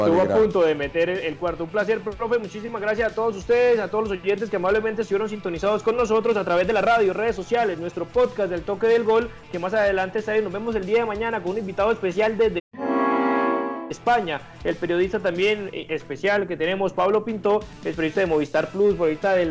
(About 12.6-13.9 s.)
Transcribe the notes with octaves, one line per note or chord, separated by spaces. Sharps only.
G3 A#3 C4 C#4 E4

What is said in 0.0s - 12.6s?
alegrar. a punto de meter el, cuarto. Un placer, profe. Muchísimas gracias a todos ustedes, a todos los oyentes que amablemente estuvieron sintonizados con nosotros a través de la radio, redes sociales, nuestro podcast del Toque del Gol, que más adelante está ahí. Nos vemos el día de mañana con un invitado especial desde